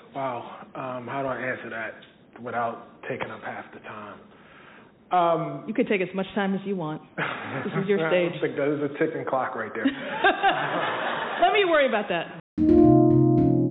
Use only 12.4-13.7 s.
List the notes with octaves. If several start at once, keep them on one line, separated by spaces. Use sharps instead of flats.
A#3 D#4
F4
D#4
C3
C3
F3 C#4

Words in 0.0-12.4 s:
Wow. Um, how do I answer that without taking up half the time? Um, you can take as much time as you want. This is your stage. I think there's a ticking clock right there. Let me worry about that.